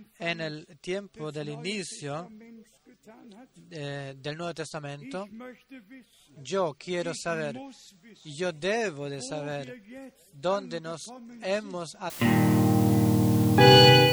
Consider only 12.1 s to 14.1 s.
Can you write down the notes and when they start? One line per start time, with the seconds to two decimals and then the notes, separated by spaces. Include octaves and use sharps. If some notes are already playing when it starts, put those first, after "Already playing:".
12.21 G2 A#2 D#3
13.58 C3 G4 B4 G#5 F#6